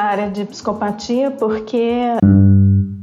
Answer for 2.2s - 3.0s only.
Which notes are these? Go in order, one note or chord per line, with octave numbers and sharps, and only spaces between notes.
G2